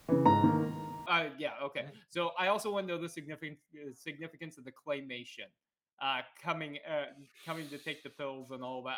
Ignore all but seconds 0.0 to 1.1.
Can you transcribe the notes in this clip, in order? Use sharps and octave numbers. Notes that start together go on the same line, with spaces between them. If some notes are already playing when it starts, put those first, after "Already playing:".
C#3 E3
G#2 A#5
D#3 A#3